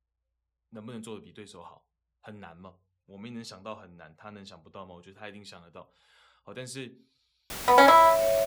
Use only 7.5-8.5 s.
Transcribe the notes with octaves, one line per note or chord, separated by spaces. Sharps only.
B3
C#4
E4 C#5
E5
C#5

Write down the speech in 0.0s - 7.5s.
能不能做得比对手好？很难吗？我们能想到很难，他能想不到吗？我觉得他一定想得到，好，但是